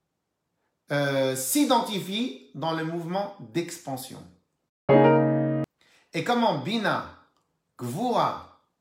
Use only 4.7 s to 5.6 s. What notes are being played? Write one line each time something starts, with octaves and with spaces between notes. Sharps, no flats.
C#3 A#3 D#4 G#4 C#5
A#4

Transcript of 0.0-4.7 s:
euh, s'identifie dans le mouvement d'expansion.